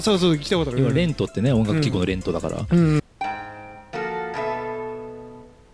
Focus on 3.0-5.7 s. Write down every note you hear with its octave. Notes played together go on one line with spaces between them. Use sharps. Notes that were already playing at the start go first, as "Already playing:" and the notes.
G#2 G5
F3 A#3 F#4 A4
B2 B3 A4 E5